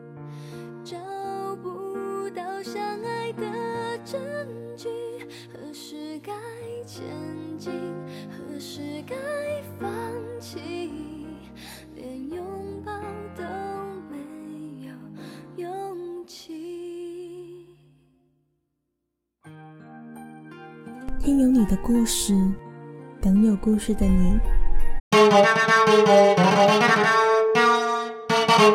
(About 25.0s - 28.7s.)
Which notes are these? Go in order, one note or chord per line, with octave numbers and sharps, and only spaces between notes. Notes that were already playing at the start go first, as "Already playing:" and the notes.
G#3
G3
A3
A3
A3
G#3
G3
F3
F#3
G#3
G3
G#3
A#3
A3
G#3
A3
A#3
A3
A3
G#3